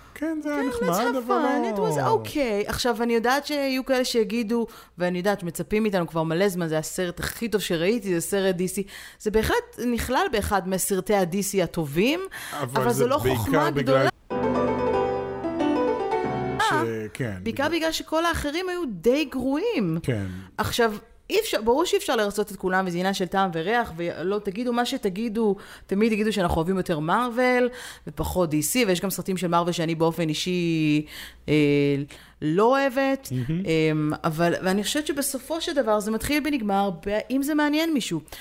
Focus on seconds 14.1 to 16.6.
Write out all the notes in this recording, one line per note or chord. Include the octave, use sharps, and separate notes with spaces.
E2 C3 G3 G4 B4
A4 C5
B4 D5
A4 C5
B4
A4
G4 B4
E4
D4 F#4
B4
A4
G4
F#4 A4
D2 C3 G3